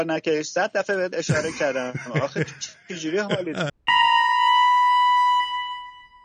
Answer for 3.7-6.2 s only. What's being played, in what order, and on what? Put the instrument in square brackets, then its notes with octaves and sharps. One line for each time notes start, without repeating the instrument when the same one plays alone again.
[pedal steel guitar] A#5 [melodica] B5